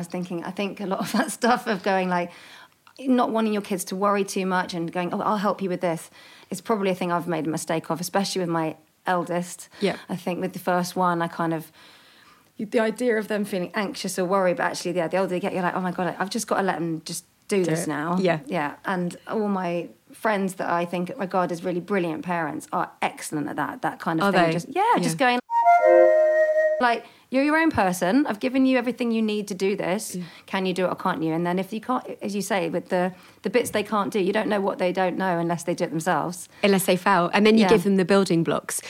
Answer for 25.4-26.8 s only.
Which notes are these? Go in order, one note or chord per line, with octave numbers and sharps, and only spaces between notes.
A#5
F5
F4 C5 D#5